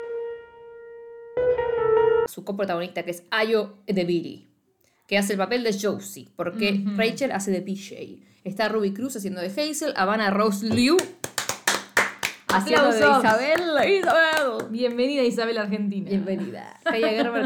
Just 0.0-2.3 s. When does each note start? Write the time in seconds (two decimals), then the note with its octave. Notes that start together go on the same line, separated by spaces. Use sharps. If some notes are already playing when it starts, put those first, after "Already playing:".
Already playing: A#4
1.37 B4
1.58 A#4
1.78 A4
1.97 A#4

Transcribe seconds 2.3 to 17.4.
su coprotagonista, que es Ayo Edebiri, que hace el papel de Josie, porque Rachel hace de PJ. Está Ruby Cruz haciendo de Hazel, Havana Rose Liu haciendo de. Isabel. Isabel. Bienvenida Isabel Argentina. Bienvenida. Kaya Gerber,